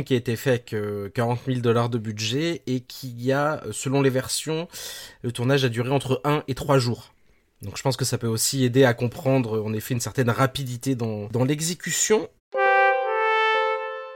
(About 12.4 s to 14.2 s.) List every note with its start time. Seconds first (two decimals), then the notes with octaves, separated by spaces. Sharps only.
12.54 G4 C5
12.66 B4
12.77 C5
13.05 A4
13.55 C5